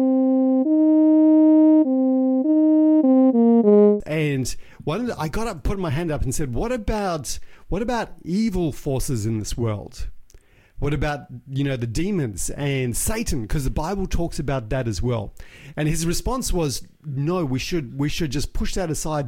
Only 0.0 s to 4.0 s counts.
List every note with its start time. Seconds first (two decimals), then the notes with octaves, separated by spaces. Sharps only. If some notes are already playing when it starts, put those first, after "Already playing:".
Already playing: C4
0.66 D#4
1.85 C4
2.45 D#4
3.04 C4
3.34 A#3
3.64 G#3